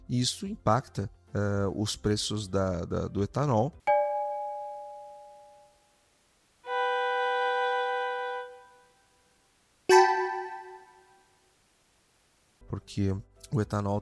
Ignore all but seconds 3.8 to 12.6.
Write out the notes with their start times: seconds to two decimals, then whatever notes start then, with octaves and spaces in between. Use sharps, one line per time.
3.87 D5 G#5
6.66 B4 G5
9.89 F#4 G5 A5 B5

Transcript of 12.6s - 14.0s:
porque o etanol